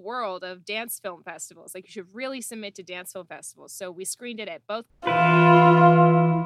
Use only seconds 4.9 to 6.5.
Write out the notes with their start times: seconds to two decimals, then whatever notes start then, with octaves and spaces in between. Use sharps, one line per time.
5.07 E3 E4 F4 B4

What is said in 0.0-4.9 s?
world of dance film festivals. Like, you should really submit to dance film festivals." So we screened it at both